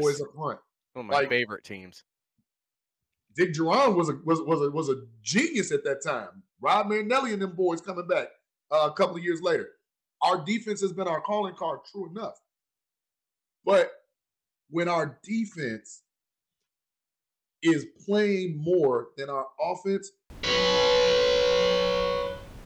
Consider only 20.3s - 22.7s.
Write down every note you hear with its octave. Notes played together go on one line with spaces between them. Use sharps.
B4 C#5